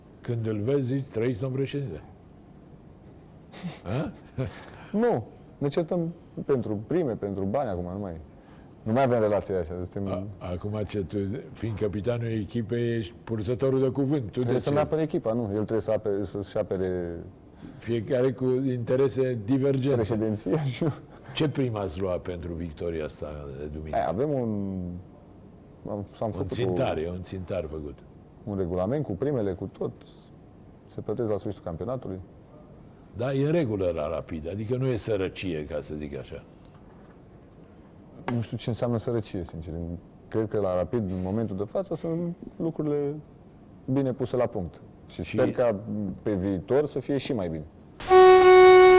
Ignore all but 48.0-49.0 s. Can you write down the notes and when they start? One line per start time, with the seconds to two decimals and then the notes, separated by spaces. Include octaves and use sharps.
48.10 F#4
48.43 F#4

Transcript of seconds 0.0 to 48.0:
Când îl vezi, zici, trăiți, domn președinte. A? Nu, ne certăm pentru prime, pentru bani acum, nu mai, nu mai avem relația așa, suntem, A- Acum ce tu, fiind capitanul echipei, ești purtătorul de cuvânt. Tu trebuie de să-mi ce? apere echipa, nu, el trebuie să apere, să-și apere Fiecare cu interese divergente. președinția și eu. Ce prim ați luat pentru victoria asta de duminică? Ai, avem un... Am, s-am Un făcut țintar, e un țintar făcut. O, un regulament cu primele, cu tot. Se plătesc la sfârșitul campionatului. Da, e în regulă la rapid, adică nu e sărăcie, ca să zic așa. Nu știu ce înseamnă sărăcie, sincer. Cred că la Rapid, în momentul de față, sunt lucrurile bine puse la punct. Și, Și- sper ca pe viitor să fie și mai bine.